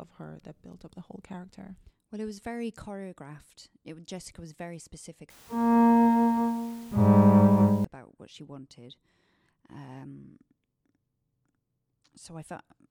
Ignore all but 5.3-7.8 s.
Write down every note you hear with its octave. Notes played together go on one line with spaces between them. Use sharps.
A#3
G#2 G3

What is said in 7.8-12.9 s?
about what she wanted. Um, so I felt